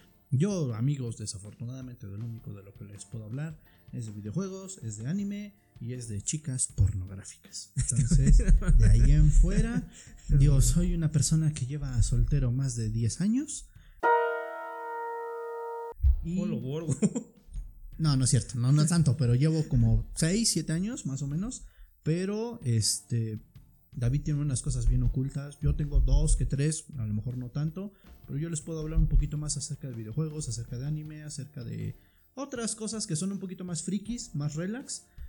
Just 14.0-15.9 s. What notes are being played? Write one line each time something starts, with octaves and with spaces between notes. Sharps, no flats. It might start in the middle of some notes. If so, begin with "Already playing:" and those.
E4 A#4 D#5 F#5